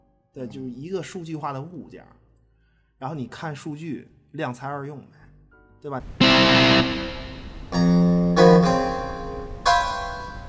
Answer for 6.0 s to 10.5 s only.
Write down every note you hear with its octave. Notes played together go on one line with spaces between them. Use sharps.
C4 E4
F2 A#5
D#3 F3 F#4 G#5 B5
C#3 C4
B4 C#5 E5 F5 G5 C6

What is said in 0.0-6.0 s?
对，就是一个数据化的物件儿。然后你看数据，量才而用呗，对吧？